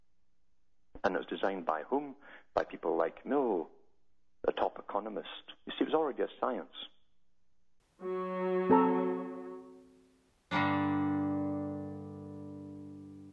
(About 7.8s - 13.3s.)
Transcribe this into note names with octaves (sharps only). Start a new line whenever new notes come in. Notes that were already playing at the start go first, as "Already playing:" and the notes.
F#3
C4 A4 A#5
G2 D3 G3 A#3 D4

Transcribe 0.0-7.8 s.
And it was designed by whom? By people like Mill, a top economist. You see, it was already a science.